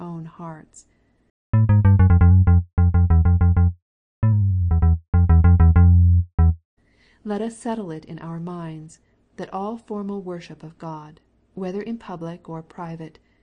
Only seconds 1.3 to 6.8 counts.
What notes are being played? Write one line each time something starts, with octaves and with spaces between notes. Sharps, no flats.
A2
G#2
G2
F#2
F2
F2
F#2
F2
F2
F2
E2
F2
F2
F2
A2
G#2
G2
F#2
F2
E2
E2
F2
E2
F2
E2
F2
E2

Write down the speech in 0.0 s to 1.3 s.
own hearts.